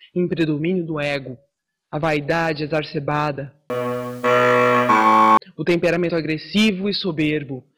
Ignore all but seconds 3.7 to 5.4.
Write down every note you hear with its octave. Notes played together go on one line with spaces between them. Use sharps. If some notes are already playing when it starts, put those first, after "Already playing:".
Already playing: B2
B2
A2